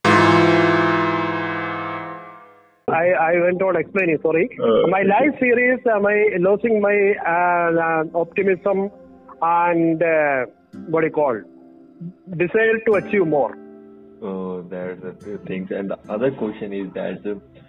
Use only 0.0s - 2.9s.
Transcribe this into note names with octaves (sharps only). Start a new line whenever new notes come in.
G#2 E3 F4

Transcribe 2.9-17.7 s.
I, I went on explaining. Sorry. Uh, my life series is uh, my losing my uh, uh, optimism and uh, what do you call desire to achieve more. Oh, that's the two things. And the other question is that uh,